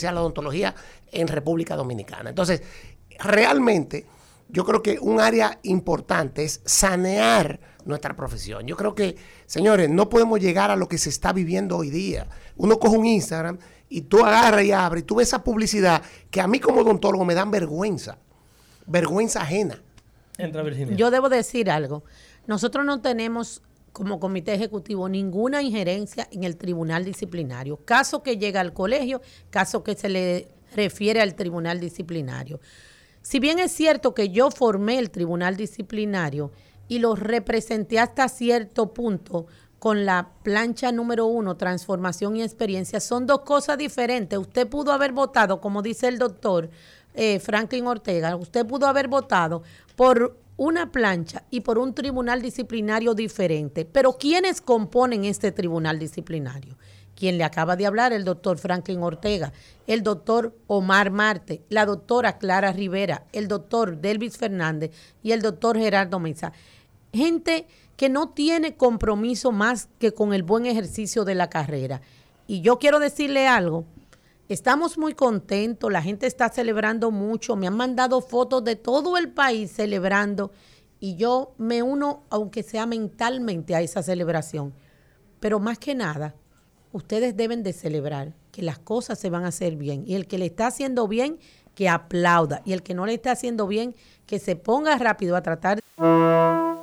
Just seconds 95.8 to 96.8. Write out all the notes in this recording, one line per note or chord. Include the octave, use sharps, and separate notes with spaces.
E3 E4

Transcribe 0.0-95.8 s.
sea la odontología en República Dominicana. Entonces, realmente, yo creo que un área importante es sanear nuestra profesión. Yo creo que, señores, no podemos llegar a lo que se está viviendo hoy día. Uno coge un Instagram y tú agarras y abres y tú ves esa publicidad que a mí como odontólogo me dan vergüenza vergüenza ajena. Entra Virginia. Yo debo decir algo. Nosotros no tenemos como comité ejecutivo ninguna injerencia en el tribunal disciplinario. Caso que llega al colegio, caso que se le refiere al tribunal disciplinario. Si bien es cierto que yo formé el tribunal disciplinario y lo representé hasta cierto punto con la plancha número uno, transformación y experiencia, son dos cosas diferentes. Usted pudo haber votado, como dice el doctor eh, Franklin Ortega, usted pudo haber votado por una plancha y por un tribunal disciplinario diferente. Pero ¿quiénes componen este tribunal disciplinario? Quien le acaba de hablar, el doctor Franklin Ortega, el doctor Omar Marte, la doctora Clara Rivera, el doctor Delvis Fernández y el doctor Gerardo Mesa. Gente que no tiene compromiso más que con el buen ejercicio de la carrera. Y yo quiero decirle algo, Estamos muy contentos, la gente está celebrando mucho, me han mandado fotos de todo el país celebrando y yo me uno, aunque sea mentalmente, a esa celebración. Pero más que nada, ustedes deben de celebrar que las cosas se van a hacer bien. Y el que le está haciendo bien, que aplauda. Y el que no le está haciendo bien, que se ponga rápido a tratar